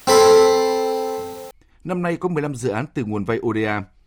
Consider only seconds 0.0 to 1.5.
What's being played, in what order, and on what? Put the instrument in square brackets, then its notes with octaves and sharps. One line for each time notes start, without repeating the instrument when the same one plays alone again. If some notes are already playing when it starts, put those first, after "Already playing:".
[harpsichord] C4 A4 B5 C6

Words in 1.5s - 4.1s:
Năm nay có 15 dự án từ nguồn vay ODA,